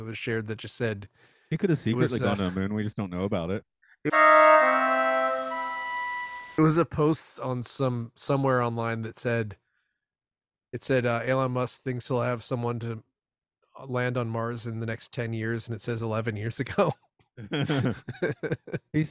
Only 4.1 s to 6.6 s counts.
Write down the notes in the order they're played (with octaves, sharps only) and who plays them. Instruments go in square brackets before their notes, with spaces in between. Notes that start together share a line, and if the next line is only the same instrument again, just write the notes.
[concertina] D#4 C#5 E5 F5 A#5
C4 E5
B5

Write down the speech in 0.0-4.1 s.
was shared that just said he could have secretly was, uh, gone to the moon. We just don't know about it. it